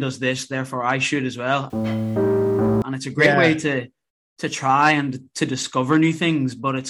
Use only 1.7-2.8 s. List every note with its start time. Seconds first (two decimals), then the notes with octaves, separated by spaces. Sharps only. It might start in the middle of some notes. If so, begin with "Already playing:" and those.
1.73 A2
2.16 G3 D#4 G4
2.59 A2